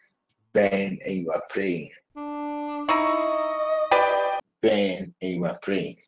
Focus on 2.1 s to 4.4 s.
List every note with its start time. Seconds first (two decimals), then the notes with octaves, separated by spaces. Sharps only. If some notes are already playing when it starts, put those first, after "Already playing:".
2.16 D4
2.89 D#4 E4 D#5 C#6
3.91 G4 B4 D5 G5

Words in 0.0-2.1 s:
Bend and you are praying.